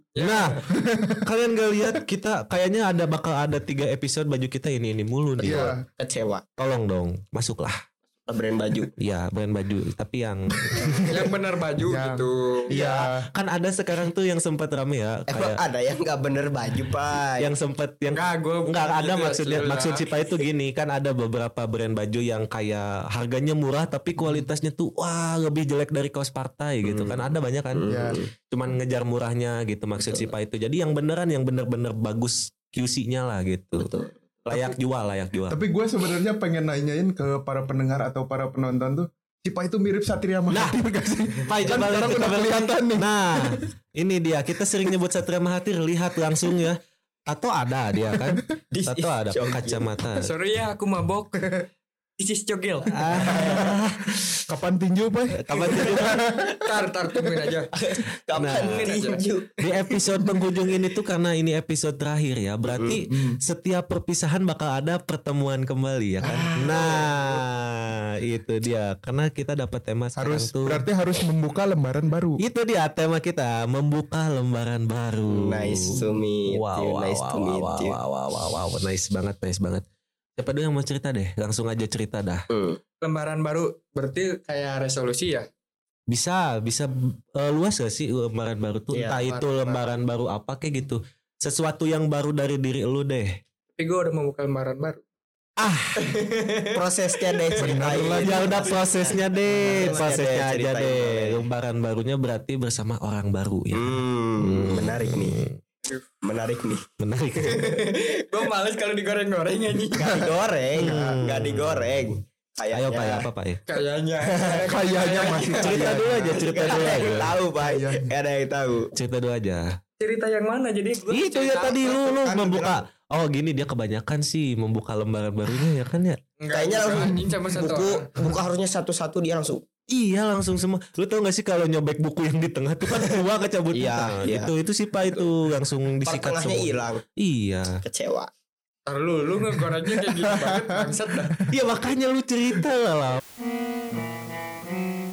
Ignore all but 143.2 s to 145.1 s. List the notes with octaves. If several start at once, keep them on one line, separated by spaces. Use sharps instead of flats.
A#3 B3
A#2 E3
E3
F3 F#3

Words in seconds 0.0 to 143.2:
Nah, kalian gak lihat kita kayaknya ada bakal ada tiga episode baju kita ini ini mulu nih. Iya. Kecewa. Tolong dong, masuklah. Brand baju. Iya, brand baju. Tapi yang Yang benar baju Yang- gitu. Iya. kan ada sekarang tuh yang sempat rame ya, Emang kayak ada yang nggak bener baju pak. yang sempat yang Enggak, gue Enggak ada maksudnya maksud si Pak itu gini kan ada beberapa brand baju yang kayak harganya murah tapi kualitasnya tuh wah lebih jelek dari kaos partai gitu kan ada banyak kan Iya. cuman ngejar murahnya gitu maksud si Pak itu jadi yang beneran yang bener-bener bagus QC-nya lah gitu Betul. Layak jual layak jual Tapi gue sebenarnya pengen nanyain ke para pendengar atau para penonton tuh, si Pak itu mirip Satria Mahathir gak sih? Pak Kan sekarang udah kelihatan nih. nah ini dia kita sering nyebut Satria Mahathir lihat langsung ya atau ada dia kan is ada kacamata Sorry ya aku mabok. This is cogel. ah, Kapan tinju Pak? kapan tidur? Tar, tar, tungguin aja. Kapan Nah. tinju? di episode penghujung ini tuh karena ini episode terakhir ya berarti setiap perpisahan bakal ada pertemuan kembali ya kan nah itu dia karena kita dapat tema sekarang Harus tuh berarti harus membuka lembaran baru. itu dia tema kita membuka lembaran baru Nice to meet wow, you. wow, Nice wow, to wow, meet wow, you. wow, wow, wow, wow, nice banget nice banget siapa dulu yang mau cerita deh langsung aja cerita dah Hmm. Lembaran baru berarti kayak resolusi ya. bisa bisa eh, luas gak sih lembaran baru tuh Iya, entah itu lembaran baru apa kayak gitu sesuatu yang baru dari diri lu deh Tapi gue udah membuka lembaran baru. Prosesnya deh ceritain. Ya udah prosesnya deh, Prosesnya aja deh. Lembaran barunya berarti bersama orang baru ya. Hmm, menarik nih. Menarik nih. Menarik. gue males kalau digoreng-goreng aja. Gak digoreng, gak digoreng. Kayaknya. Ayo Pak ya, apa Pak ya? Kayaknya. Kayaknya masih Cerita dulu aja, cerita dulu aja. tahu pak. Gak ada yang tahu. Cerita dulu aja. Cerita yang mana? Jadi gue Itu ya tadi lu lu kan membuka. Oh gini dia kebanyakan sih membuka lembaran barunya ya kan ya. Enggak, Kayaknya langsung Buku, buku harusnya satu-satu dia langsung. Iya langsung semua. Lu tau gak sih kalau nyobek buku yang di tengah tuh kan dua kecabut Iya, iya. Itu itu sih Pak itu langsung disikat semua. hilang. Iya. Kecewa. Ntar lu, lu ngegorengnya kayak gini banget bangsat dah. Iya makanya lu cerita lah lah.